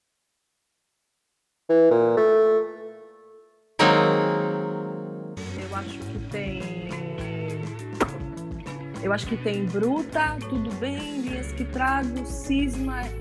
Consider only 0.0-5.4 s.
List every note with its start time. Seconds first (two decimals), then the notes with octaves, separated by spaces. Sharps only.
1.69 E3
1.90 A#2
2.17 A3
3.79 D#3 F#3 G#3 A#3 C4 D#4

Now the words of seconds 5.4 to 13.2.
Eu acho que tem. Eu acho que tem Bruta, Tudo Bem, Linhas que Trago, Cisma